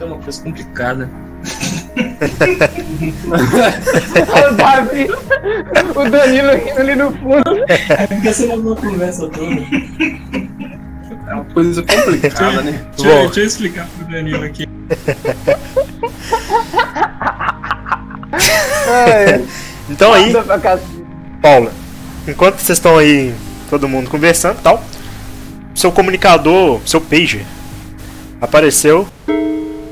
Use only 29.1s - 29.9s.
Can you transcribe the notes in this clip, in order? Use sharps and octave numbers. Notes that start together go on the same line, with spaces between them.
D#4 G#4 A4 E5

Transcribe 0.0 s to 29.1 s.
é uma coisa complicada. o Davi, o Danilo rindo ali no fundo. É porque você não conversa toda. É uma coisa complicada, né? Deixa, Bom. deixa eu explicar pro Danilo aqui. É, então aí. Paula, enquanto vocês estão aí, todo mundo conversando e tal, seu comunicador, seu pager, apareceu,